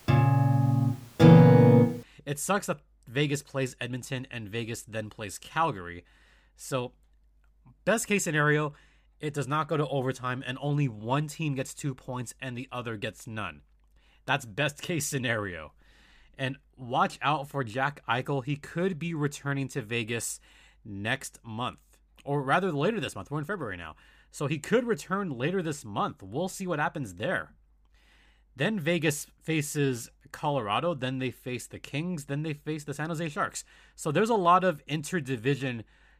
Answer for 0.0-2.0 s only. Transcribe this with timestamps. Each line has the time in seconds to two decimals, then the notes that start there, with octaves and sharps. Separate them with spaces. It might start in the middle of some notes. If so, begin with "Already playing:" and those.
0.08 A#2 C#3
1.20 A#2 C#3 E3 A#3 B3